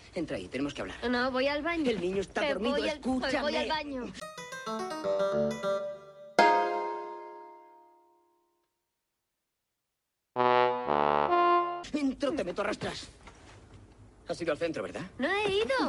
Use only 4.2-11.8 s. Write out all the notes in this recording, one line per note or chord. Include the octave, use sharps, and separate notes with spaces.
D#5
B4
C5
A3
F#4
D#4
G2
G3
D2
B4
G3
D#4 F4 G#4 C5 F5
B2
D2
F4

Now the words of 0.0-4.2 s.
Entra ahí, tenemos que hablar. No, voy al baño. El niño está Me dormido, voy al- escúchame. voy al baño.